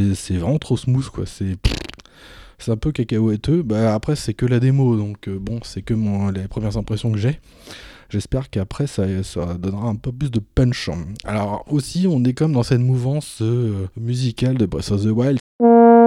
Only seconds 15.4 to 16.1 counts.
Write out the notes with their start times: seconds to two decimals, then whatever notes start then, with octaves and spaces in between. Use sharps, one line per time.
15.62 A#3